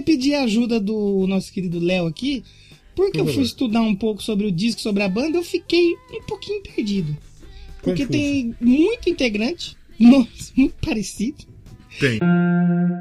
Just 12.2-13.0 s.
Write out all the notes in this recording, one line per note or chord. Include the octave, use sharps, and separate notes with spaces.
F3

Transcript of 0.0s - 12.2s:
pedir a ajuda do nosso querido Léo aqui, porque Por eu fui estudar um pouco sobre o disco, sobre a banda, eu fiquei um pouquinho perdido. Porque Confuso. tem muito integrante, muito parecido. Tem,